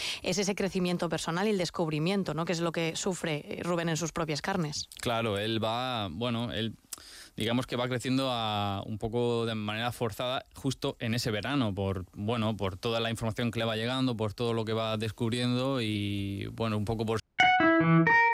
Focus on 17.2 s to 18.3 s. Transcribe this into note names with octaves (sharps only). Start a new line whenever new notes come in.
F#5
E4
E3
A#4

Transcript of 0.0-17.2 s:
es ese crecimiento personal y el descubrimiento, ¿no? Que es lo que sufre eh, Rubén en sus propias carnes. Claro, él va, bueno, él digamos que va creciendo un poco de manera forzada justo en ese verano, por, bueno, por toda la información que le va llegando, por todo lo que va descubriendo y, bueno, un poco por